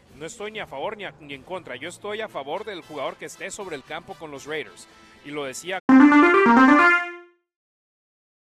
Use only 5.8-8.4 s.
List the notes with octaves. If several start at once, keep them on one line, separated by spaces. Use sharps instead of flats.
C4
D4
D4
F4
G4
A#3
C4
D4
F4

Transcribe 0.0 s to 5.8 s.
no estoy ni a favor ni, ni en contra. Yo estoy a favor del jugador que esté sobre el campo con los Raiders. Y lo decía